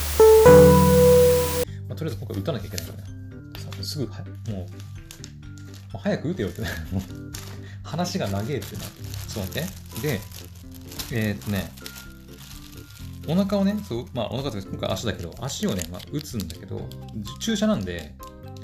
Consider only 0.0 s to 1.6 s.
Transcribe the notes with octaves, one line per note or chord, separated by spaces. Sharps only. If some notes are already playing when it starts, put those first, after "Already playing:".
Already playing: D2
A4
E2 D3 F#3 B4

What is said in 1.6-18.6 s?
まあ、とりあえず今回打たなきゃいけないからね。すぐ、もう、もう早く打てよってな。話が長えってな。そうね。で、えー、っとね、お腹をね、そうまあお腹とか今回足だけど、足をね、まあ、打つんだけど、注射なんで、